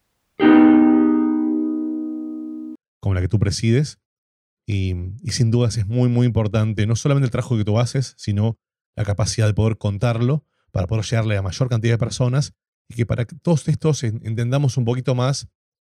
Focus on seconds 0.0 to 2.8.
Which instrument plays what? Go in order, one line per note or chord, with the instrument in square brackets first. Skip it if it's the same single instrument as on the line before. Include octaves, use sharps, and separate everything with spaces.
[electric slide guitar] B3 D#4 G4 G#4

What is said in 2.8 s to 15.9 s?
como la que tú presides. Y, sin dudas es muy, muy importante no solamente el trabajo que tú haces, sino la capacidad de poder contarlo para poder llegarle a mayor cantidad de personas y que para todos estos entendamos un poquito más